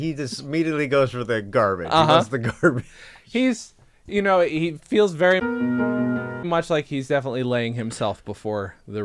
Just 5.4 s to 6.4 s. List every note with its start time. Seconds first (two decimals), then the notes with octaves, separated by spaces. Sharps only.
5.41 B3 A#4
5.60 B2
5.78 G#3 A#4
5.97 B2
6.16 B3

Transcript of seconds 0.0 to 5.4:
he just immediately goes for the garbage. Uh-huh. wants the garbage. He's you know he feels very